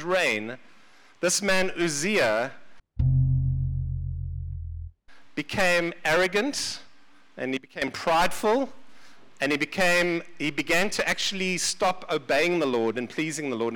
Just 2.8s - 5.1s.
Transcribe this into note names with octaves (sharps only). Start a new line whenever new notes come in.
E1 C3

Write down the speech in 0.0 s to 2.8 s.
reign, this man Uzziah